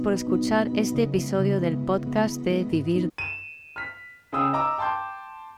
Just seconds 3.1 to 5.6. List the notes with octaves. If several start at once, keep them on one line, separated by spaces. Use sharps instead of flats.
D#7 E7
F6 B6
C#3 G#4 G5 D#6 E6
D#5 A#5 D6 E6
G5 A5 C6 D6 G6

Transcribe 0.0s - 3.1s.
por escuchar este episodio del podcast de Vivir